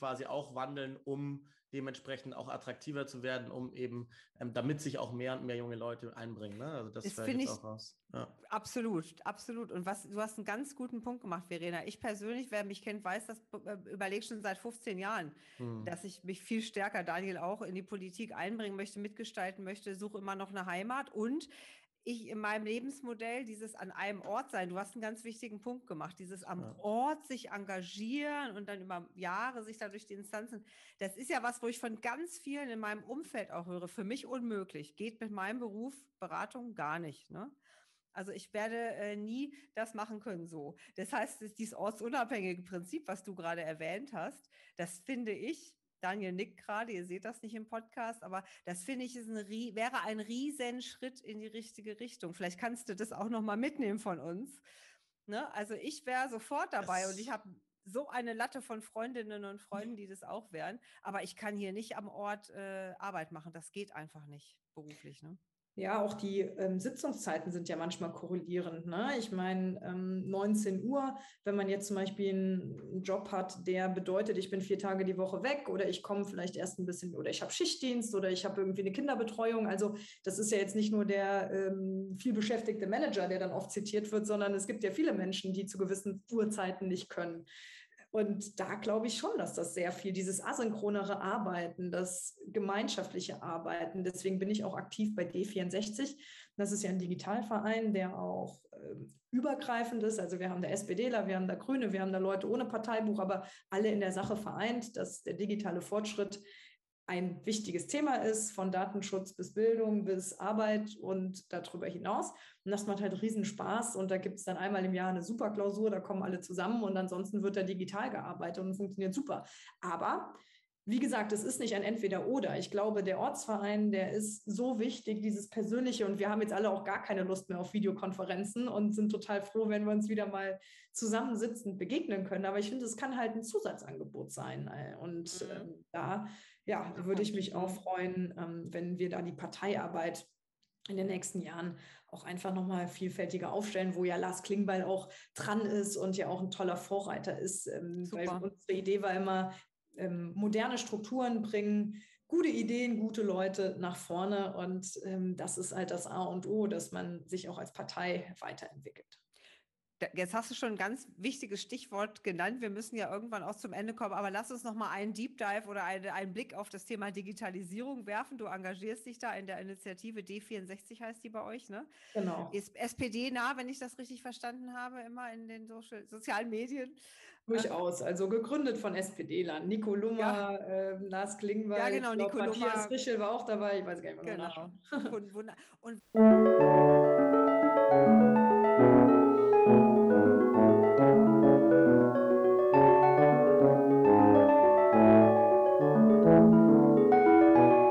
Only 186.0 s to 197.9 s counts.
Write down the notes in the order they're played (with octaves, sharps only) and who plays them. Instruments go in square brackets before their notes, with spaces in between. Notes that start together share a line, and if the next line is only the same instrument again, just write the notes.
[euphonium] A3 [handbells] E5
[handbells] F#4
C#5
[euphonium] D3 [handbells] A5
[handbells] F#4
D5
E5
C#4
A4
E5
D4
C#5
[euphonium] C#3 [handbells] F#5
[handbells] A3
B4
A5
G#4
E5
[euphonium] B2 [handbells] C#4
[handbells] C#4
A4
G#4
G#4
G#5
[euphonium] B2 [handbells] A3
[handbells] A3
G#4
[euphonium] G#2 [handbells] B4
[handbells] B3
F#4
[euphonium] A2 [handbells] A5
[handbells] G#4
E5
[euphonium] C#3 [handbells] A4
[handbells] A3
E4
[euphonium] C#3 [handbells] D5
[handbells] E4
B4
[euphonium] B2 [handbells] B3
[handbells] B3
C#5
F#4
F#4
D5
[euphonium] C#3 [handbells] A5
[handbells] F#4
F#5
[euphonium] D3 [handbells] D5
[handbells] B3
G#4
[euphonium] C#3 [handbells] C#4
[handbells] C#4
G#4
[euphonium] G#2 [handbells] A5
[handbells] C#4
D5
A5
F#4
E5
[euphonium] A2 [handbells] G#5
[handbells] F#4
D5
G#5
F#4
C#5
[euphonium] D3 [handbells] D5
[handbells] A3
G#4
[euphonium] E3 [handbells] A3
[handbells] A3
E4
[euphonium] D3 [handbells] B3
[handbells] B3
G#4
F#5
E4
D5
[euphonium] B2 [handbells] G#5
[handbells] F#4